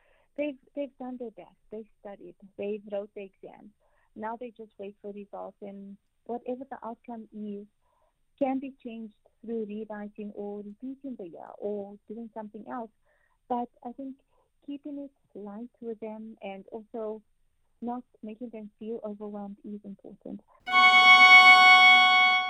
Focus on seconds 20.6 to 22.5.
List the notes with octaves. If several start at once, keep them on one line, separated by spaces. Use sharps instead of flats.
F#5 C#6